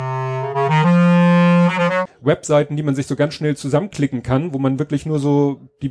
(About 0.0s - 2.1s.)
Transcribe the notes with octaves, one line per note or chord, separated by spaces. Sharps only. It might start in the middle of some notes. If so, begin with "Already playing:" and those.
Already playing: C3
C#3
C#3
D#3
F3
F#3
F3
F#3